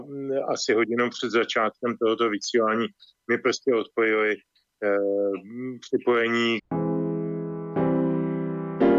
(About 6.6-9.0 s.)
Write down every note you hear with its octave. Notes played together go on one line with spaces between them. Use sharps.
E3 G#3 C4
E3 G3 C4
G3 A#3 C#4 F4